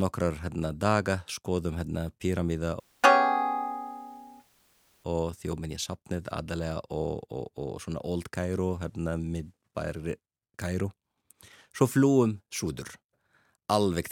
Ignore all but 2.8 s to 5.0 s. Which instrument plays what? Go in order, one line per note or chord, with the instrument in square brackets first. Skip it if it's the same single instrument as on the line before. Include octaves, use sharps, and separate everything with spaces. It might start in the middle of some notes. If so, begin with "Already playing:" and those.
[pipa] B3 C#4 G4 G#4